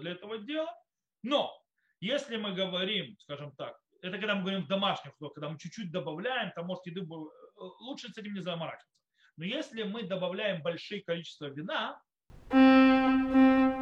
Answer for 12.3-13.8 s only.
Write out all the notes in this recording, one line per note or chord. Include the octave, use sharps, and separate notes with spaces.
C4
C4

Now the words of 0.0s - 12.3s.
для этого дела. Но если мы говорим, скажем так, это когда мы говорим в домашних условиях, когда мы чуть-чуть добавляем, там может еды лучше с этим не заморачиваться. Но если мы добавляем большие количество вина,